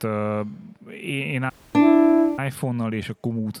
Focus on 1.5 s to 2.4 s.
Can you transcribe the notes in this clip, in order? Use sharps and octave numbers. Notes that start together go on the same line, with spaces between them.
D4 E4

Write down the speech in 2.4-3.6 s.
iPhone-nal és a Komoot